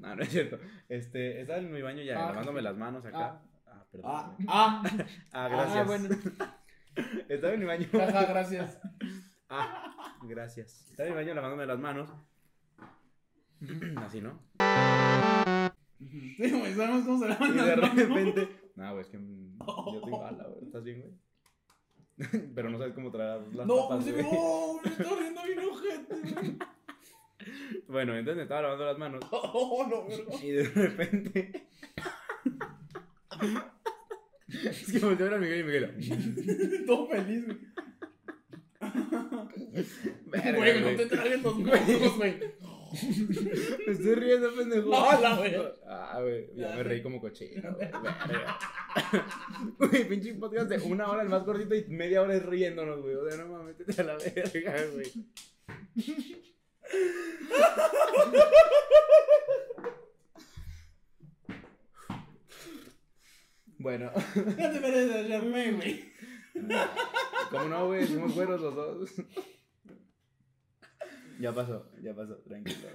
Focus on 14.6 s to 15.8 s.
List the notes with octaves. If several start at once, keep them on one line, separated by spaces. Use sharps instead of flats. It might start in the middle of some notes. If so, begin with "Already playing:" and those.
Already playing: G3 A4 B4
C3
G3
A3
F#3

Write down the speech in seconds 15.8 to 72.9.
Sí, güey, sabemos cómo se lavan Y de manos. repente. No, güey, es que yo tengo bala, güey. ¿Estás bien, güey? Pero no sabes cómo tragar las No, papas, güey. no, me está riendo bien ojete. Bueno, entonces me estaba lavando las manos. Oh, no. Y de repente. es que volteó a ver a Miguel y Miguel. Todo feliz, güey. Güey, no güey. te tragues los huevos, güey. Me estoy riendo, pendejo. No, la verga. Ah, güey. Ya me reí como cochino, güey. Güey, pinche podcast de una hora el más cortito y media hora es riéndonos, güey. O sea, no mames, métete a la verga, güey. Bueno, Ya te mereces hacerme, güey. ¿Cómo no, güey? Somos güeros los dos. Ya pasó, ya pasó, tranquilo.